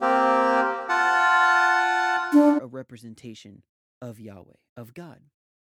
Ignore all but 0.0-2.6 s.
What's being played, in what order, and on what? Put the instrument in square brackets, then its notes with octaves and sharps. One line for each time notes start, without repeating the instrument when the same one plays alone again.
[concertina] A#3 C4 G4
F4 F#5 A5
[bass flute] D4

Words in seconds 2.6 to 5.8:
a representation of Yahweh, of God.